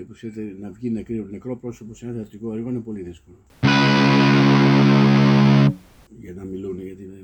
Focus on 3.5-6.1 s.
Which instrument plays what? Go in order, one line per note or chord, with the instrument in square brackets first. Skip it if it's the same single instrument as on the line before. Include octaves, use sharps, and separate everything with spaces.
[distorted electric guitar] C#2 B4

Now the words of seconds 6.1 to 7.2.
Για να μιλούν, γιατί είναι.